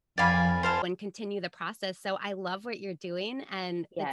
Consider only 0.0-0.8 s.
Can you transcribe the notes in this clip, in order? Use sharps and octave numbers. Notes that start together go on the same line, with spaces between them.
F2 D5 F5 G#5 B5
C5 F5 A5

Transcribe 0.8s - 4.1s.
and continue the process. So I love what you're doing and yeah.